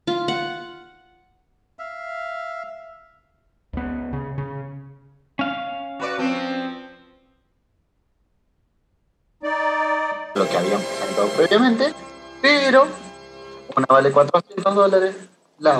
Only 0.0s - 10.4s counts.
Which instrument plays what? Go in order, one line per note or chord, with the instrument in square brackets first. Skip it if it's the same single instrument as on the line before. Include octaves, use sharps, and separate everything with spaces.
[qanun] F4
F#5
[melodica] E5 F5
[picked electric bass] C#2 B3
C#3
C#3
[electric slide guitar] C#4 F5
[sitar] F#4 B4 D5
F3 C4
[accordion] D#4 D5